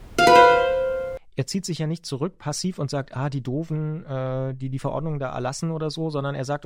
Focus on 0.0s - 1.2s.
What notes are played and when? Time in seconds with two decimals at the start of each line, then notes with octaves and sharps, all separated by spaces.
0.18 F5
0.27 B4
0.35 C5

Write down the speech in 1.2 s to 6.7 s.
er zieht sich ja nicht zurück passiv und sagt, ah, die doofen, äh, die die Verordnung da erlassen oder so, sondern er sagt,